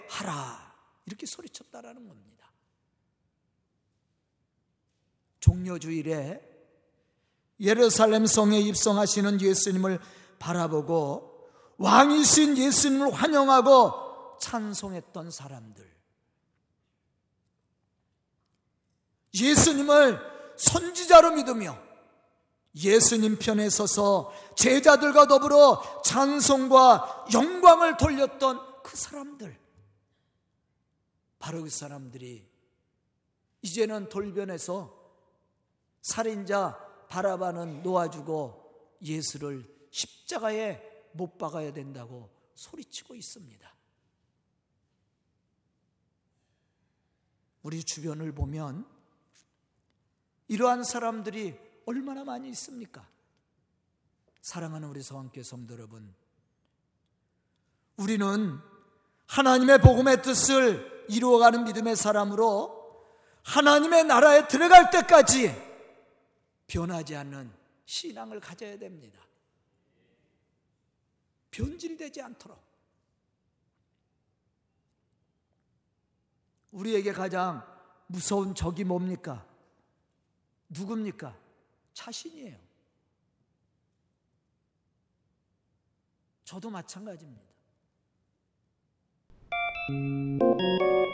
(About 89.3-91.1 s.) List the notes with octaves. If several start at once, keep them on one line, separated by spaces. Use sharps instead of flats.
F5 D6
E6
C#3
A#3 C4 F4 C5
F#3 A#5 G#6
F#4 C#5 D5 C#6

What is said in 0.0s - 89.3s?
하라. 이렇게 소리쳤다라는 겁니다. 종료주일에 예루살렘 성에 입성하시는 예수님을 바라보고 왕이신 예수님을 환영하고 찬송했던 사람들. 예수님을 선지자로 믿으며 예수님 편에 서서 제자들과 더불어 찬송과 영광을 돌렸던 그 사람들. 바로 그 사람들이 이제는 돌변해서 살인자 바라바는 놓아주고 예수를 십자가에 못 박아야 된다고 소리치고 있습니다. 우리 주변을 보면 이러한 사람들이 얼마나 많이 있습니까? 사랑하는 우리 성함교 성도 여러분, 우리는 하나님의 복음의 뜻을 이루어가는 믿음의 사람으로 하나님의 나라에 들어갈 때까지 변하지 않는 신앙을 가져야 됩니다. 변질되지 않도록. 우리에게 가장 무서운 적이 뭡니까? 누굽니까? 자신이에요. 저도 마찬가지입니다.